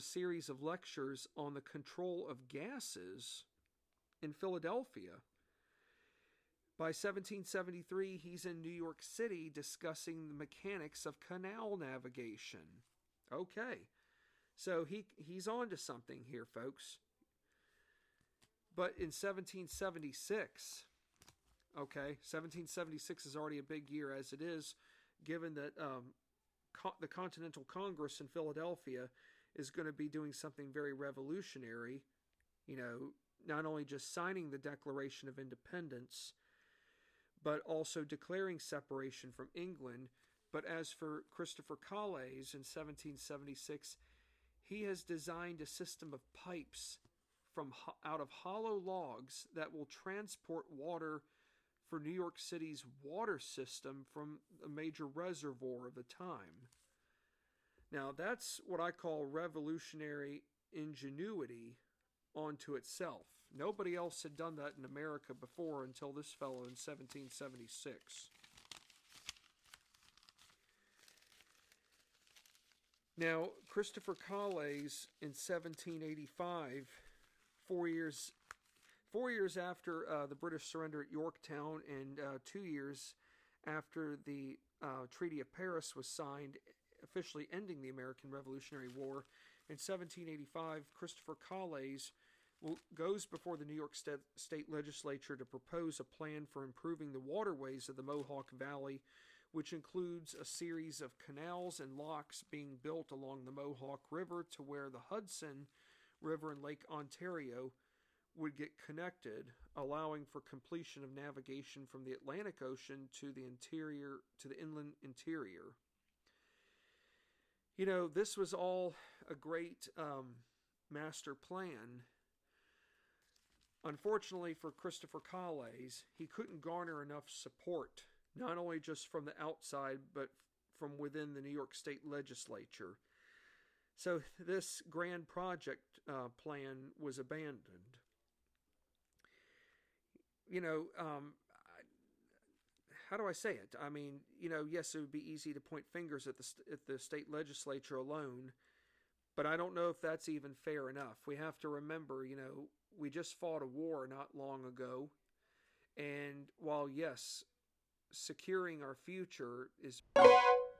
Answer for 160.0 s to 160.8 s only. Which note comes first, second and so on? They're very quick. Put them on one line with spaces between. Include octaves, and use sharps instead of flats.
C#5 F#5 C6 B4